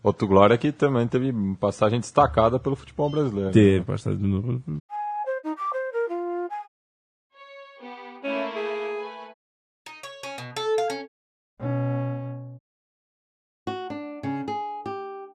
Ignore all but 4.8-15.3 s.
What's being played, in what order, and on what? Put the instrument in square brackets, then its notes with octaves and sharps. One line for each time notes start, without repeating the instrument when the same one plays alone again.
[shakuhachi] G#5
C5
D#4
D6
C5
A#4
F4
G#5
[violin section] C#5
B3 G4
[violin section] A3 A#3 E4 [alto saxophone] C#4
[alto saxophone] G#4
[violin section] A3 B4 G#5
[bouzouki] D#4
C#5
C#4
B2
A4
F5
C#4
[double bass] B2 C#4
[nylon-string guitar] F#4
D4
C#3
G#4
G4